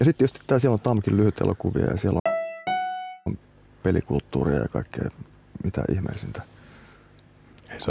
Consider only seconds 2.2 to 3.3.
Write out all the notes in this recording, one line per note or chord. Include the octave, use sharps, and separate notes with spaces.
E5
F#5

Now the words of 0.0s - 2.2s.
sitten tietysti tää, siellä on Tamkin lyhyt elokuvia ja siellä